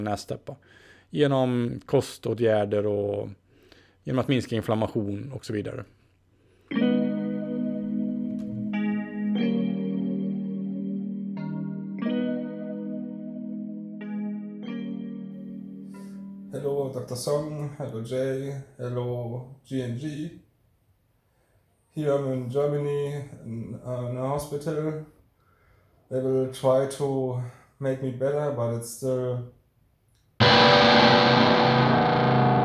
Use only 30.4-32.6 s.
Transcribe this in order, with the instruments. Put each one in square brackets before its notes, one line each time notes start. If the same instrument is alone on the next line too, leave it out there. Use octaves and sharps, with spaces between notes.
[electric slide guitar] C3 A#3 B4 D5